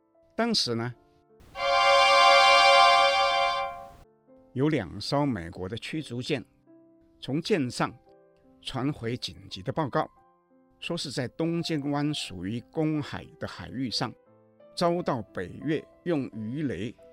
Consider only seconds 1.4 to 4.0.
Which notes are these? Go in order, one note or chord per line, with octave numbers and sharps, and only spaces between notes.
C#5 F5 G5 C6 D6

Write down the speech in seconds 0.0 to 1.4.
当时呢，